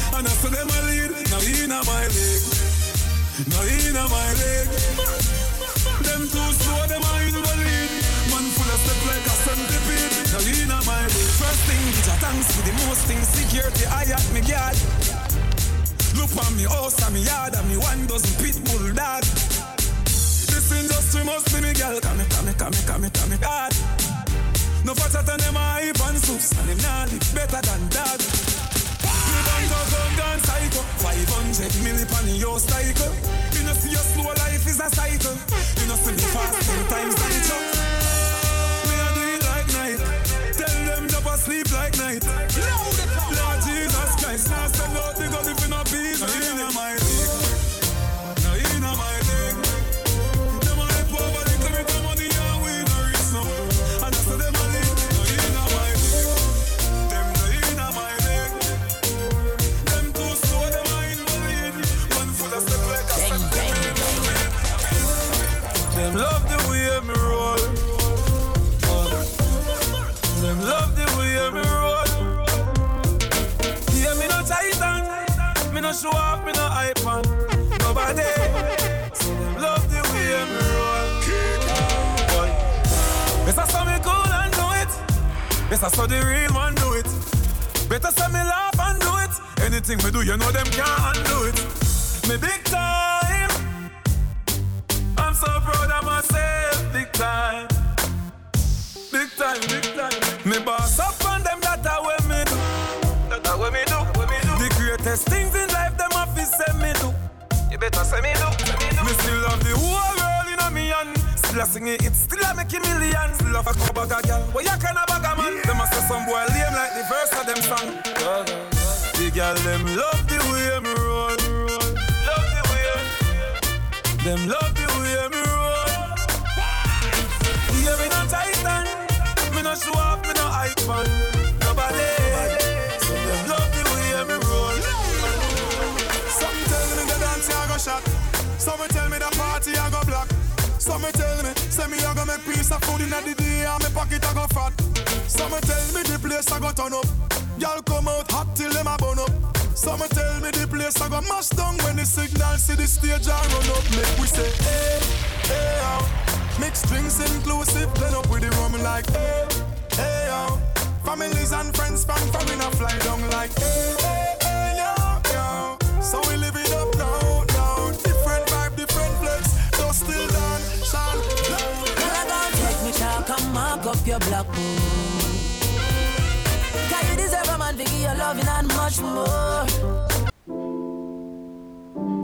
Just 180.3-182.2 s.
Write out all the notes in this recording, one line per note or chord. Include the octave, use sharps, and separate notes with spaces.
F3 C4 E4 A4
E3 G3 D4 G4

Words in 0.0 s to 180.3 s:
And after them a lead, no inna my leg, no inna my leg. Them too slow, them a invalid. Man full of step like a centipede. No inna my leg. First thing, bitch, thanks for the most things. Security, I at me guard. Look on me house and me yard and me one dozen pit bull dog. This industry must be me girl. Come me, come me, come me, come me, come me, God. No fatter than them hype and soups And them nah live better than that Me bank account gone psycho. 500 milli pan your cycle. You know see your slow life is a cycle. You know see me fast ten times cycle Me a do it like night. Tell them drop asleep like night Cause you deserve a man to give you loving and much more.